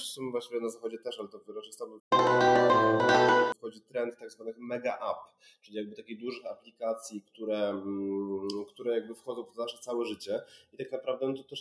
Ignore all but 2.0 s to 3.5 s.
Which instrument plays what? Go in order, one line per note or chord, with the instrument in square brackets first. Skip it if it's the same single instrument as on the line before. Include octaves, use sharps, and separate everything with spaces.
[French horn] B2 [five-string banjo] C5
[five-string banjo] A4
B4
G4
D5
[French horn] A2 [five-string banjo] C5
[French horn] B2 [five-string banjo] B4
[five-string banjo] G4
A4
B4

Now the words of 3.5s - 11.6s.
wchodzi trend tak zwanych mega app, czyli jakby takich dużych aplikacji, które, mm, które jakby wchodzą w nasze całe życie i tak naprawdę no to też